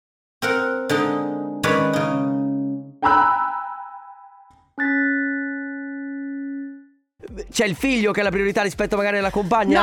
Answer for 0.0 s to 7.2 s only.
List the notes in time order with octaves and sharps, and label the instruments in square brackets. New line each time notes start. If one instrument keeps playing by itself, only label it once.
[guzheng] C4 A#4 F#5
D3 G#3 D#4
D#3 G#3 C#4 B4 C#5 D5
C#3 D#4
[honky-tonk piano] G5 G#5 A#5 B5 E6 F#6
[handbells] C#4 F#6 A6 B6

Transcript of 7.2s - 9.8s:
C'è il figlio che ha la priorità rispetto magari alla compagna?